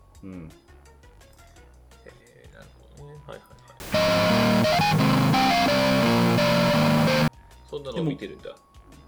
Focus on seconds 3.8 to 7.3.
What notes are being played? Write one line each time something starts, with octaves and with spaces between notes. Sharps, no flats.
G#2 F3 C4 D#5
A#2 G3 A#3
G2 D#3 D#5
F5
G#5
C3 D#3 G#3 C4
F2 D3 G3 C4 G5
F5
C3 G3 C4 D5
A#2 F3 A#3
C3 F3 A#3 D5
G#2 D#3 A#3
D#3 A#3 C5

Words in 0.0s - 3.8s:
うん。えーなるほどね。はいはいはい。